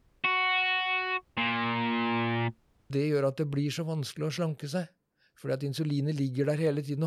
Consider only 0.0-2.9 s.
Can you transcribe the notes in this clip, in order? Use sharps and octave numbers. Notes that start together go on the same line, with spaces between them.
F#4
A#2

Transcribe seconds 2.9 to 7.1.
det gjør at det blir så vanskelig å slanke seg. Fordi at insulinet ligger der hele tiden